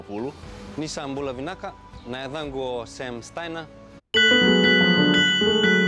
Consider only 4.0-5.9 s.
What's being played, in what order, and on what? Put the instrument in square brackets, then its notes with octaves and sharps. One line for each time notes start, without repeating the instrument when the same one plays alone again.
[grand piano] A3 [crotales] F#6 B6 F#7
[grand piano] B3
F#3
G#3
[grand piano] F#3 [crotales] F#6 B6 F#7
[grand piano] F3
D3
[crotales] F#6 B6 F#7
[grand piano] G#3
A3
[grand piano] F#3 [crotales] F#6 B6 F#7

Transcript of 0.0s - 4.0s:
fulu. Nisa Mbula Vinaka, na e Sam Steiner,